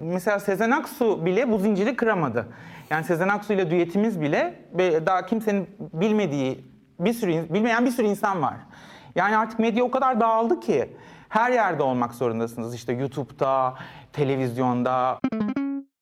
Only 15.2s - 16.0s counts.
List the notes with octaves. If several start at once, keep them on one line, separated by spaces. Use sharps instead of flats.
C4
A3
G#3
C4
C#4